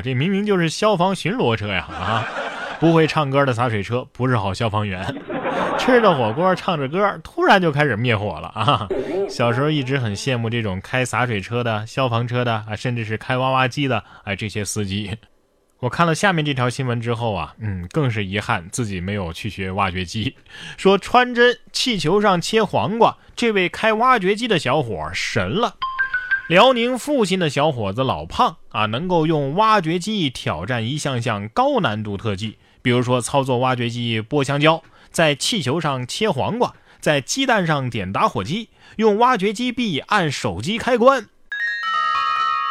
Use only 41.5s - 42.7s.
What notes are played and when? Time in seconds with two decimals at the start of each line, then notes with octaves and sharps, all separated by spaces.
41.52 G#6
41.60 A#6
41.67 G#6
41.83 E6
41.94 D#6
42.04 D#6
42.15 C#6
42.26 D#6
42.36 E6
42.47 D#6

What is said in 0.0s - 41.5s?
这明明就是消防巡逻车呀！啊，不会唱歌的洒水车不是好消防员。吃着火锅，唱着歌，突然就开始灭火了啊！小时候一直很羡慕这种开洒水车的、消防车的啊，甚至是开挖挖机的哎，这些司机。我看了下面这条新闻之后啊，嗯，更是遗憾自己没有去学挖掘机。说穿针气球上切黄瓜，这位开挖掘机的小伙神了。辽宁阜新的小伙子老胖啊，能够用挖掘机挑战一项项高难度特技，比如说操作挖掘机剥香蕉。在气球上切黄瓜，在鸡蛋上点打火机，用挖掘机臂按手机开关，